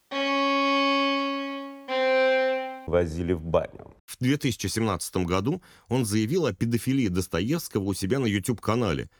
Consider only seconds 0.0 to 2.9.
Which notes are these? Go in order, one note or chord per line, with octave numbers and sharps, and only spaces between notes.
C#4
C4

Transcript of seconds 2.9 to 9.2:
возили в баню. В 2017 году он заявил о педофилии Достоевского у себя на YouTube-канале,